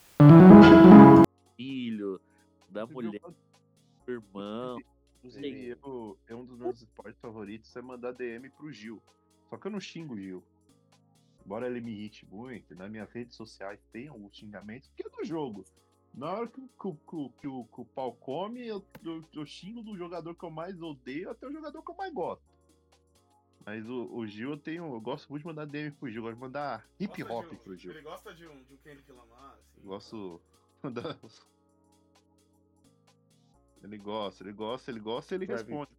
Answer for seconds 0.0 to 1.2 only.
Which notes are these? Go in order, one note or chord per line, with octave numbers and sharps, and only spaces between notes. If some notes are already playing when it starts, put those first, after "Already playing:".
D3
E3
F#3
G#3 E4
E4
F#3
C#3 G#3